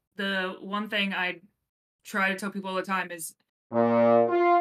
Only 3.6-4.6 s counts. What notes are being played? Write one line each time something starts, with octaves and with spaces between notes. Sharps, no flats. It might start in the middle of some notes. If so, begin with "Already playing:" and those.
A#2
F4